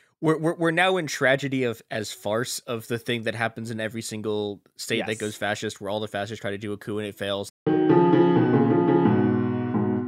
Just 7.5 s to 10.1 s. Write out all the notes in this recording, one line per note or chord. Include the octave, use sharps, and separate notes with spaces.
D#3 F#3
C#3 F3
C#3 F3
B2 D#3
A#2 C#3
C#3 F3
C#3 F3
G#2 B2
G#2 B2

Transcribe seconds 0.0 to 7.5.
we're, we're, we're now in tragedy of as farce of the thing that happens in every single state Yes. that goes fascist, where all the fascists try to do a coup and it fails,